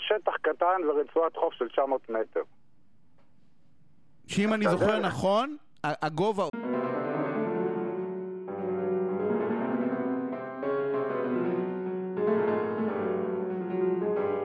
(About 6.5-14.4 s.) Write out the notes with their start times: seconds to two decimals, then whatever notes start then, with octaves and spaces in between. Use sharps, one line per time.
6.53 A#3
6.63 B2 B3
6.73 C3 C4
6.83 C3 C4
6.94 D3 D4
7.04 D3 D4
7.14 D#3 D#4
7.20 C#4
7.25 D3 D4
7.34 A2 A3
7.45 F3
7.55 F#3
7.66 F#3
7.76 F3
7.86 F#3
8.48 G2 G3
8.58 F#3
8.68 G2 G3
8.78 F#3
9.09 G2 G3
9.19 G#2 G#3
9.30 A#2 A#3
9.39 A2 A3
9.50 A#2 A#3
9.60 C3 C4
9.71 B2 B3
9.81 C3 C4
9.91 B2 B3
10.32 C3 C4
10.63 C#3 C#4
10.94 C3 C4
11.09 B2 B3
11.24 B2 B3
11.35 F3
11.45 F#3
11.86 F#3
12.17 G#2 G#3
12.27 A2 A3
12.37 A#2 A#3
12.47 G#2 G#3
12.78 A2 A3
12.88 G2 G3
12.99 F#3
13.25 F#3
13.40 F#3
13.50 F#3
13.60 F3
13.70 F#3
13.81 F3
13.91 F#3
14.01 G#2 G#3
14.16 G2 G3